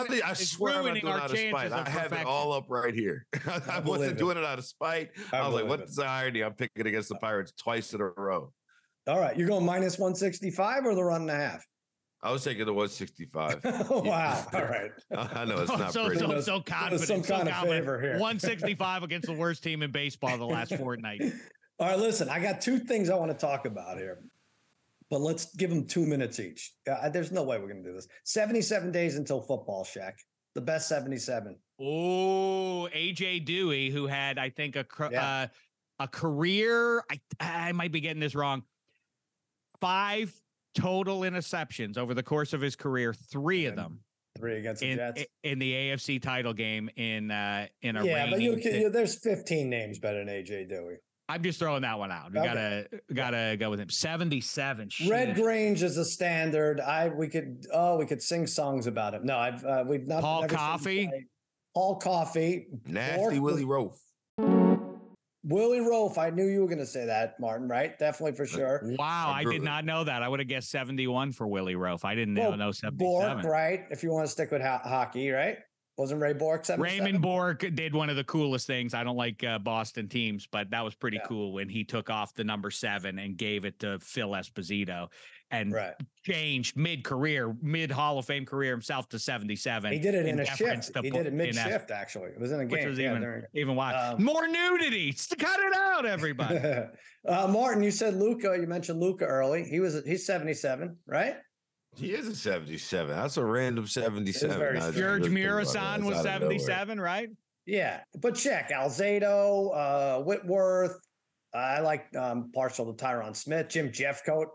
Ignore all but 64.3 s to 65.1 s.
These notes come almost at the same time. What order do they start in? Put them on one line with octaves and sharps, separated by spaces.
A3 C#4 F#3 A#3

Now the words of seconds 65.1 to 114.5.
Willie Roaf. I knew you were going to say that, Martin. Right? Definitely for sure. Wow, I I did not know that. I would have guessed 71 for Willie Roaf. I didn't know, Well, know 77. Bourque, right? If you want to stick with ho- hockey, right? Wasn't Ray Bourque 77? Raymond Bourque did one of the coolest things. I don't like uh, Boston teams, but that was pretty Yeah. cool when he took off the number seven and gave it to Phil Esposito and Right. changed mid career, mid Hall of Fame career himself to 77. He did it in, a deference shift. He Bo- did it mid shift, Actually, it was in a Which game. was Yeah, even, during- even wild. Um, More nudity. Cut it out, everybody. uh, Martin, you said Luka. You mentioned Luka early. He was he's 77, right? He is a 77. That's a random 77. very George really think. Mirasan was out of nowhere. 77, right? Yeah, but check Alzado, uh, Whitworth. I like um, partial to Tyron Smith, Jim Jeffcoat.